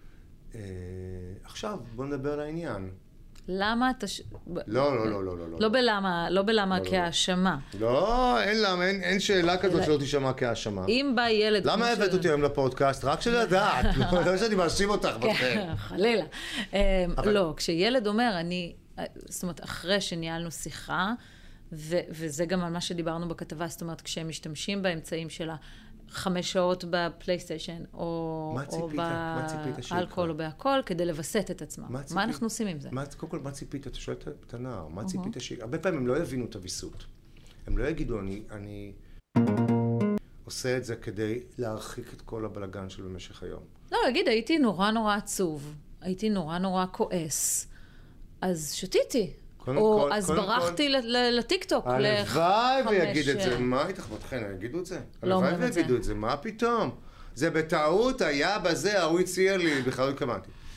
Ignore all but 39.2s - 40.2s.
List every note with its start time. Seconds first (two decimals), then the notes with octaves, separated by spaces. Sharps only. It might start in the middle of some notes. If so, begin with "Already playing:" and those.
39.36 A#2 A#3
39.47 G#2 G#3
39.57 A#2 A#3
39.68 A#2 A#3
40.01 G#3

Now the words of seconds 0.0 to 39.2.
אה, עכשיו, בוא נדבר לעניין. למה אתה... ש... לא, לא, לא, לא, לא. לא בלמה, לא בלמה לא, לא. כהאשמה. לא, אין למה, אין, אין שאלה כזאת שלא תישמע כהאשמה. אם בא ילד... למה הבאת של- אותי היום לפודקאסט? רק של לדעת, לא לא שאני מאשים אותך בכם. כן, חלילה. אה, אבל- לא, כשילד אומר, אני... זאת אומרת, אחרי שניהלנו שיחה, ו- וזה גם על מה שדיברנו בכתבה, זאת אומרת, כשהם משתמשים באמצעים של החמש שעות בפלייסטיישן, או, מה או? מה? באלכוהול או בהכל, כדי לווסת את עצמם. מה, ציפית? אנחנו עושים עם זה? מה, קודם כל, מה ציפית? אתה שואל את- הנער, מה ציפית ש... הרבה פעמים הם לא יבינו את הוויסות. הם לא יגידו, אני, אני